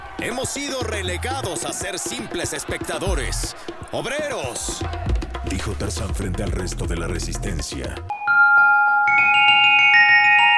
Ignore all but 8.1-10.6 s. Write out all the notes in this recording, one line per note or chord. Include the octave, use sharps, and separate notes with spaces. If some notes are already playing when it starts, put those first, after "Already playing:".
Already playing: G#5
F6
G#5
G#5
C#7
G#5 D#7
F7
G#5 F7
D#7
G#5 C#7
A#6
G#5 A#6
D#7
A#5 F7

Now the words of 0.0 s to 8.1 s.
hemos sido relegados a ser simples espectadores, obreros. Dijo Tarzán frente al resto de la resistencia,